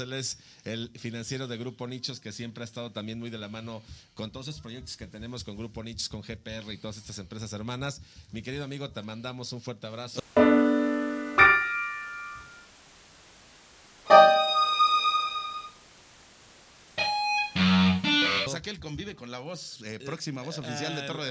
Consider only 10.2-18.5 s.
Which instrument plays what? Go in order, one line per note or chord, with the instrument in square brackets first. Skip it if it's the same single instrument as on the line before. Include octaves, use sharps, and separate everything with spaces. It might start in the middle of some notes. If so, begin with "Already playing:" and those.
[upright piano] B3 D4 A4
D6 D#6 F6 A6 A#6 D7
[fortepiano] D5 D#5 G5 [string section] D#6
[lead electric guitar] G#5
F#2
D4
B4 D5